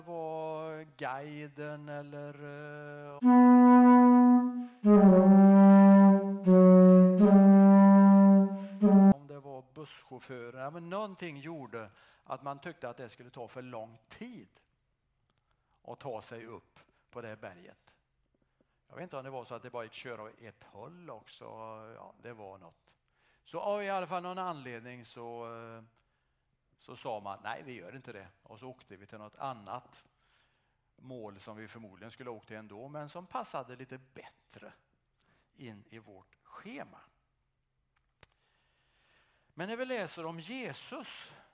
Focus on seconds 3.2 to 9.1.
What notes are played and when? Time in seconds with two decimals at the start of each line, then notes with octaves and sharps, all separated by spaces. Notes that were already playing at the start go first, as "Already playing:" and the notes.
3.22 B3
4.84 G#3
4.96 G3
5.08 F#3
5.20 G3
6.45 F#3
7.18 G#3
7.25 G3
8.81 G#3
8.86 G3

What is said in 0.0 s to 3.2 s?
var guiden eller eh,